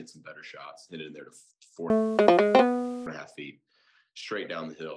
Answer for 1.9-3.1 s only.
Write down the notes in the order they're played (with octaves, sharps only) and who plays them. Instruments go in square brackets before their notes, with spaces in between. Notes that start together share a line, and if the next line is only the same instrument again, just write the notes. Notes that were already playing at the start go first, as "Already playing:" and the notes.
Already playing: [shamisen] A3
G#3
F3
G#3
C4
B3